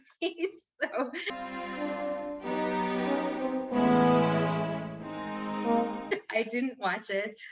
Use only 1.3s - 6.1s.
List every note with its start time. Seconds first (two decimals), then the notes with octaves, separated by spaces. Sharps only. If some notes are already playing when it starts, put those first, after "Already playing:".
Already playing: G3 C4 F4
1.78 D4
2.42 F#3 B3 D#4 G4
3.07 C#4
3.40 C4
3.71 A2 E3 G#3 B3 C#4 E4
5.01 D#3 G#3 C4 D#4
5.65 A#3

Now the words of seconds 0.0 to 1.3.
movies, so